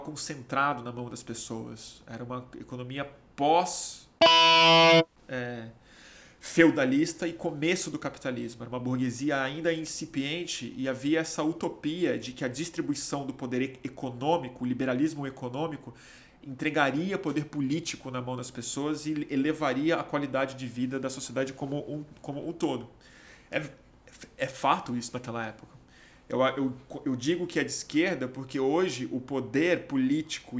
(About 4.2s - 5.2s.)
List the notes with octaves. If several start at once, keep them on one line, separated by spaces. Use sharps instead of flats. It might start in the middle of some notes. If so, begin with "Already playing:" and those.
E4 B4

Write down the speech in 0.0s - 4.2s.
concentrado na mão das pessoas. Era uma economia pós